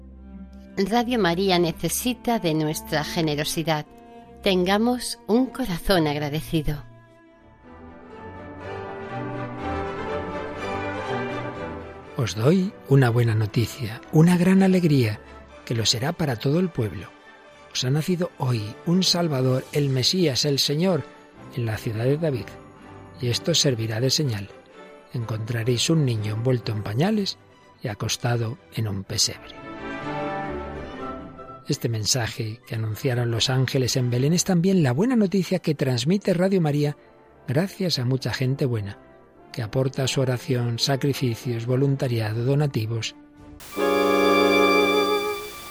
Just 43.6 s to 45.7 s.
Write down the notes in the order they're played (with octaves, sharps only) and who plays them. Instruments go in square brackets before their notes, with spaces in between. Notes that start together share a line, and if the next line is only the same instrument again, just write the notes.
[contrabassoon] G2 [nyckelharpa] F4 C#5 [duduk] G#4 [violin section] D6